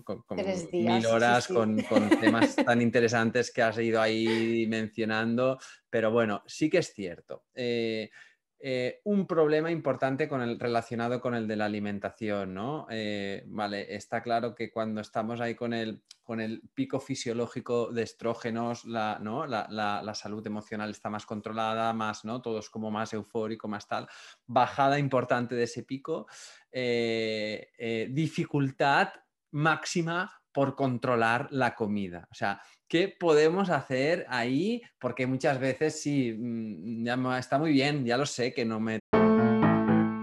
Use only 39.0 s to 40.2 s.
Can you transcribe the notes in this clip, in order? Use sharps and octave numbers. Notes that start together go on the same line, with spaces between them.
A#1 A3 A4
A#2
A1
A2 E3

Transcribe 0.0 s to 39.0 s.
con, mil horas Con, con, temas tan interesantes que has ido ahí mencionando, pero bueno, sí que es cierto. Eh, un problema importante con el, relacionado con el de la alimentación, ¿no? Eh, vale, está claro que cuando estamos ahí con el, con el pico fisiológico de estrógenos, la, ¿no? la, salud emocional está más controlada, más, ¿no? Todo es como más eufórico, más tal. Bajada importante de ese pico, eh, dificultad máxima por controlar la comida. O sea, ¿qué podemos hacer ahí? Porque muchas veces sí, mm, ya está muy bien, ya lo sé que no me